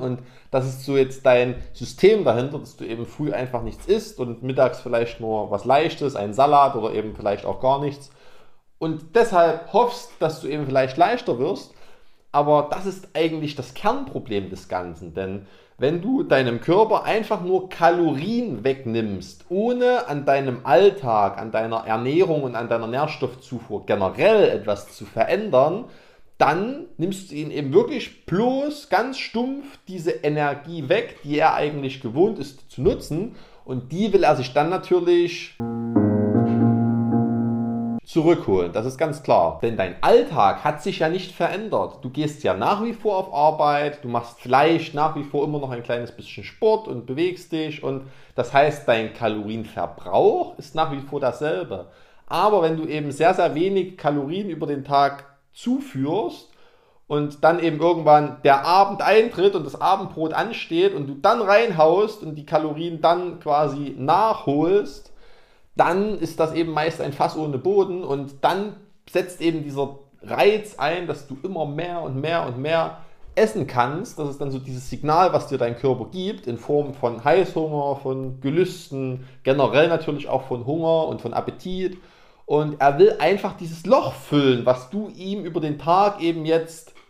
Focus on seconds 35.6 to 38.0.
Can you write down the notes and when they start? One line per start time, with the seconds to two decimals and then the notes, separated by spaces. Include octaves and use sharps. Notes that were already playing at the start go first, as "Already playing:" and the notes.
Already playing: A#2
35.96 G#2
36.34 A#2
36.60 A#2
37.12 A#2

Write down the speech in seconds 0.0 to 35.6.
und das ist so jetzt dein System dahinter, dass du eben früh einfach nichts isst und mittags vielleicht nur was Leichtes, ein Salat oder eben vielleicht auch gar nichts. Und deshalb hoffst, dass du eben vielleicht leichter wirst. Aber das ist eigentlich das Kernproblem des Ganzen, denn wenn du deinem Körper einfach nur Kalorien wegnimmst, ohne an deinem Alltag, an deiner Ernährung und an deiner Nährstoffzufuhr generell etwas zu verändern, dann nimmst du ihn eben wirklich bloß ganz stumpf diese Energie weg, die er eigentlich gewohnt ist zu nutzen und die will er sich dann natürlich